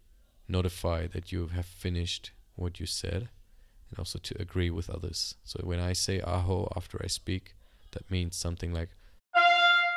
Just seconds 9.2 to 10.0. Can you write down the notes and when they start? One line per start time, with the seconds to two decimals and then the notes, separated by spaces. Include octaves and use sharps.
9.35 F5